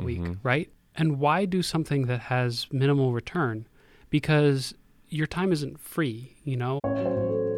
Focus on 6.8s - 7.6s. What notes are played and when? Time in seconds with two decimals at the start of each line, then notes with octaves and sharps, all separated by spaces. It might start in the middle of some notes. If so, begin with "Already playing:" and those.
6.84 A1 C#5
7.00 F#3
7.06 C5
7.16 A1
7.28 A4